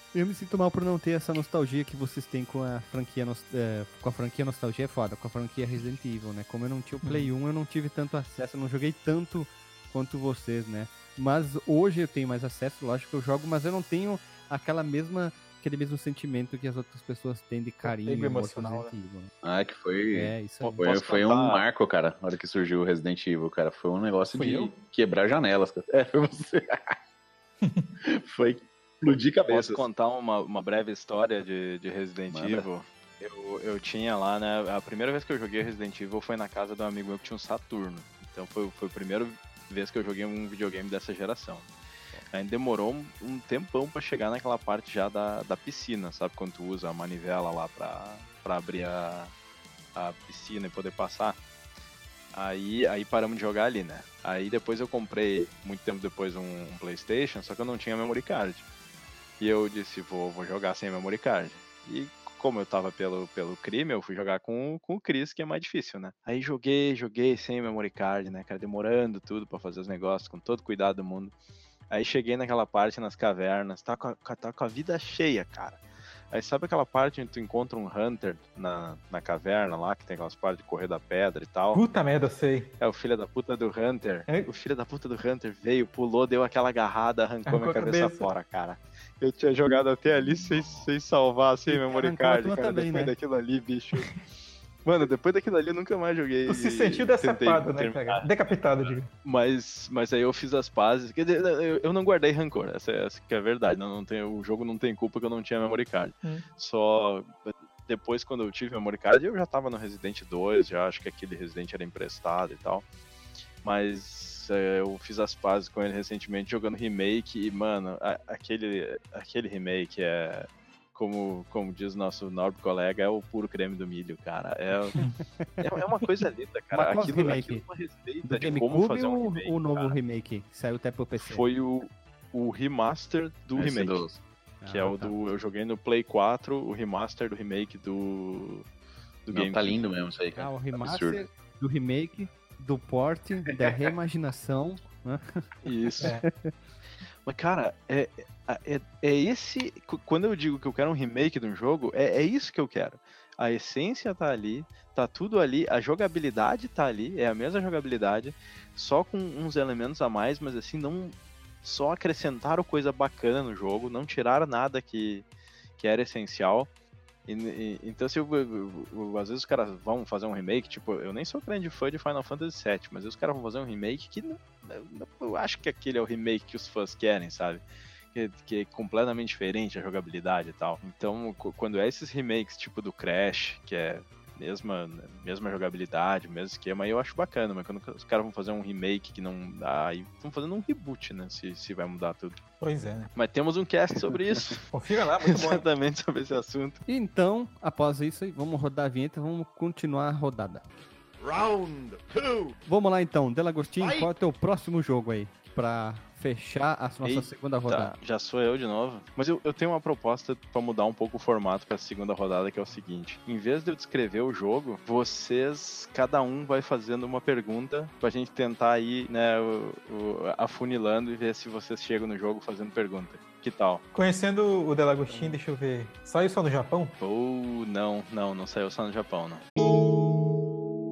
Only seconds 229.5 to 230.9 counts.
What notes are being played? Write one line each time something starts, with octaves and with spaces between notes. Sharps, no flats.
D#3 A3 E4 G#4